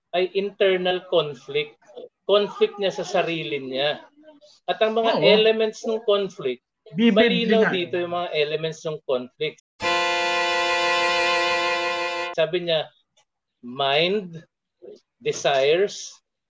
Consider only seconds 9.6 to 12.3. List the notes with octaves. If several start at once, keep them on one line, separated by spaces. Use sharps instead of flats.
F4 B4 C5 A5